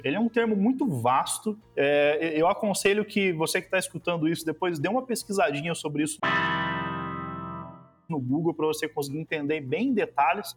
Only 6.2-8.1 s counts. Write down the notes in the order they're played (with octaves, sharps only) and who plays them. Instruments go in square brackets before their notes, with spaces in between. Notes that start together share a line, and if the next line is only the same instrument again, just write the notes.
[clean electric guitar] F2 C3 D#3 G3 E4